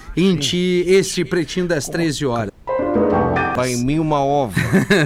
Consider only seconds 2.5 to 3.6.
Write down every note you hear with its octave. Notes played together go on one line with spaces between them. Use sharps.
C5 B5
D4 F4
G#3 A3 B3 D4 D#4
F1 C2 G4 G5 C#6
F#5 D6 G6 A6 D#7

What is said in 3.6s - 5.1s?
Vai em mim uma ova.